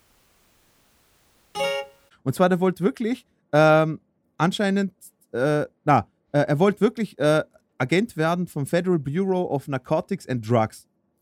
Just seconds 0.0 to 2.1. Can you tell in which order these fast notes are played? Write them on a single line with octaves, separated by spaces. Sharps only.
G#4 C#5 A#4